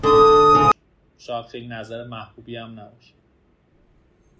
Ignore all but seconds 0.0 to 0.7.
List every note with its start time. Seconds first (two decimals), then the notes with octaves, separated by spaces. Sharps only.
0.03 D3 D#6
0.55 C#3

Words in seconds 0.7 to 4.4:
شاید خیلی نظر محبوبی هم نباشه.